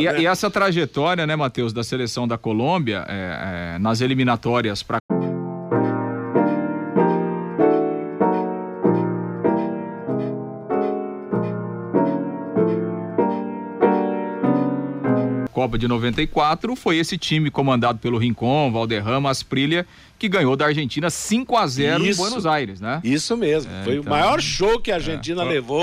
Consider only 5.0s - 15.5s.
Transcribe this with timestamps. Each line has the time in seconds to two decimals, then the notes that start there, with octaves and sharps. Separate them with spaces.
5.10 C3 F3 A3
5.71 A#2 G3 C4 D#4 G4
6.34 D#3 G3 A#3 D4 F4
6.96 F3 A#3 D#4 G4
7.58 E3 A3 D4 F#4 A4
8.20 F#3 A#3 D#4 F#4 A4
8.83 A#2 F3 A#3 D#4 G4
9.44 E3 G3 A#3
10.07 C3 E3 G#3
10.70 G#3 C#4 F#4 A4
11.31 A#2 F3 G#3
11.94 D3 F#3 A#3 C#4 E4
12.56 A2 F3 A3
13.18 G3 A#3 D4
13.80 G3 A#3 D4 F#4 A4
14.42 C#3 F#3 B3 D4
15.04 B2 G#3 C4